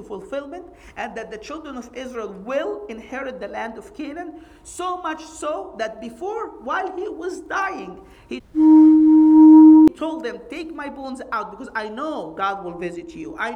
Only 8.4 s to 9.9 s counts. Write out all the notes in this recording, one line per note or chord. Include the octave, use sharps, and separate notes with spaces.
D#4
D#4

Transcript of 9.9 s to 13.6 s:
told them, Take my bones out because I know God will visit you. I